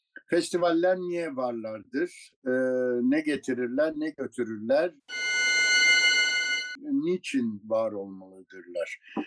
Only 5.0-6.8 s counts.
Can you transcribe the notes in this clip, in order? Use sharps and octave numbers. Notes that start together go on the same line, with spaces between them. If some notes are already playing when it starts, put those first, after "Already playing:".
F#6 C7